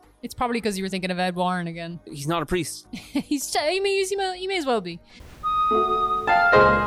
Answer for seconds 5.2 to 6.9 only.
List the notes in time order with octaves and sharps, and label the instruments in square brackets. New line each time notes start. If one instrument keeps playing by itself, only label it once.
[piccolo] D#6
[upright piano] A3 F#4
[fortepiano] F5 A5 [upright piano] G5 [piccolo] F6
[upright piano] C#2 A#2 A#6 [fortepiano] G#4 C5 D#5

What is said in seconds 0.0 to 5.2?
It's probably because you were thinking of Ed Warren again. He's not a priest. He's he may, he may he may as well be.